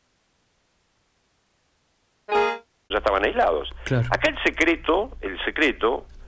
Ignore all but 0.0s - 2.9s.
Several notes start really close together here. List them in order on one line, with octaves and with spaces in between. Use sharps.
G#3 G#4 A#3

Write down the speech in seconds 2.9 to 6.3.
ya estaban aislados. Acá el secreto, el secreto